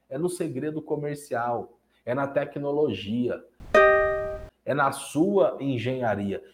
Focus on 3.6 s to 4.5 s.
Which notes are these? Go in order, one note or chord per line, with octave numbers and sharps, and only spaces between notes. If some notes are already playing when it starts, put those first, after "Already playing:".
G4 D#5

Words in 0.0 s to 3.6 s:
É no segredo comercial, é na tecnologia,